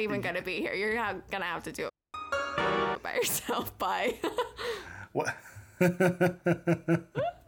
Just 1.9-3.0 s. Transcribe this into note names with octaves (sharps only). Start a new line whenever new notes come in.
D#6
C#5 F6
E3 G3 F#4 A#4 D5